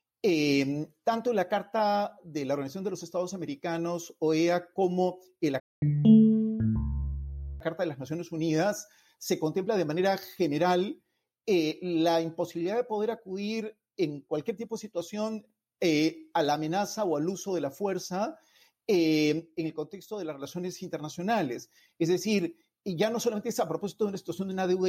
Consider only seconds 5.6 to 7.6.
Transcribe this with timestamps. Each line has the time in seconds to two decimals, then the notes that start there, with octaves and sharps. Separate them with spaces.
5.82 D3
6.05 A3
6.60 A2
6.76 C#2